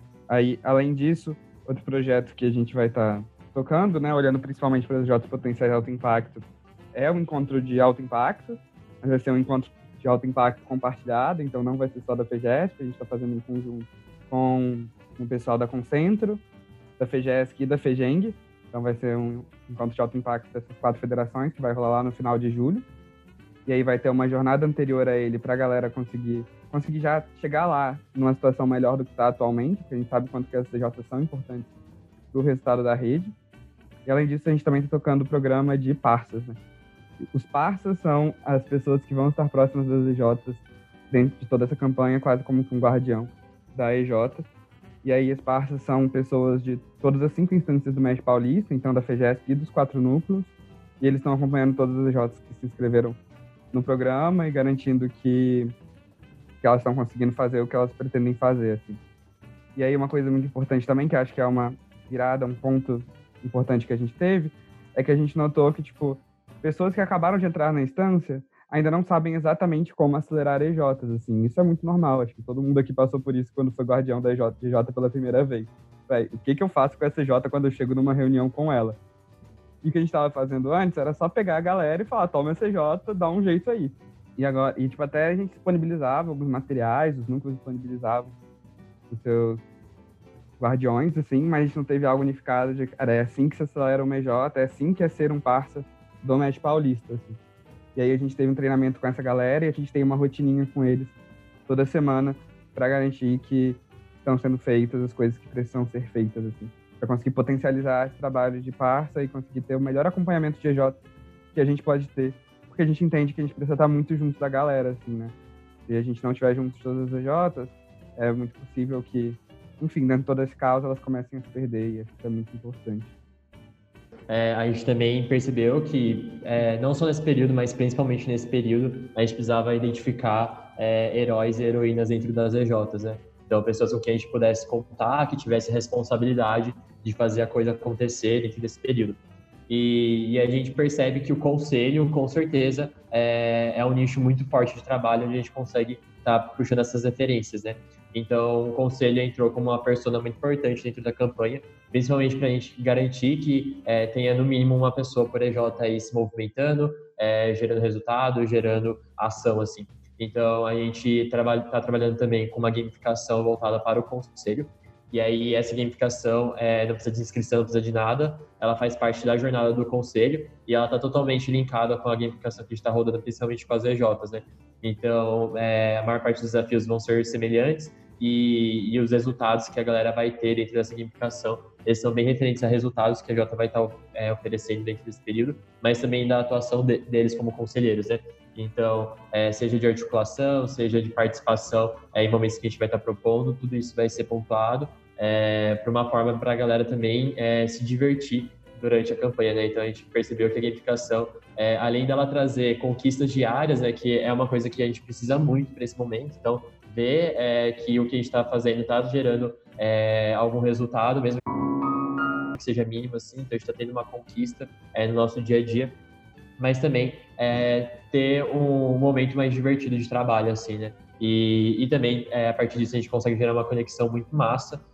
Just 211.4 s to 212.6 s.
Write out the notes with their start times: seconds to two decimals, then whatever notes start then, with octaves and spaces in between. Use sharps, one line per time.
211.46 C#2 C3 F3 B5 C#6
211.82 C#6 D#6
212.18 D#6 F6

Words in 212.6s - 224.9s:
que seja mínimo, assim. Então a gente está tendo uma conquista é, no nosso dia a dia, mas também é, ter um momento mais divertido de trabalho, assim, né? E, e também, é, a partir disso, a gente consegue gerar uma conexão muito massa